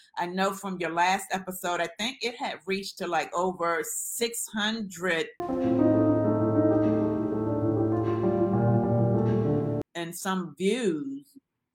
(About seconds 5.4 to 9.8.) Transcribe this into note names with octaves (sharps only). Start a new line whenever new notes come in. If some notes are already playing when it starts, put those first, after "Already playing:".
Already playing: F4
C4
A2
D#4
A3
D#4
A3
A2
D#4
G4
A3
A3
A2
A3
D4
A2
G4
F4
F4
G3
F4
A#2
A#2
G3
A#2
A3
A3
D3
D3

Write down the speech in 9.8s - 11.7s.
and some views